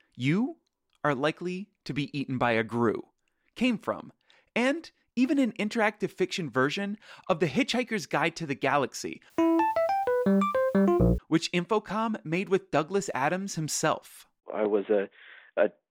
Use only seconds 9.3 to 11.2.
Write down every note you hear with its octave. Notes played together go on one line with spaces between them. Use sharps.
E4
A5
E5
G5
B4
G3
D6
C5
G3
F4
A#1